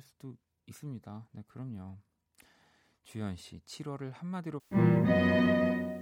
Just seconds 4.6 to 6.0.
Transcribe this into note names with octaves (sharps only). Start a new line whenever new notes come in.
A#2 E3 G3
F#2 F3 B3 D#5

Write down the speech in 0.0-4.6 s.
수도 있습니다. 네, 그럼요. 주현 씨, 7월을 한마디로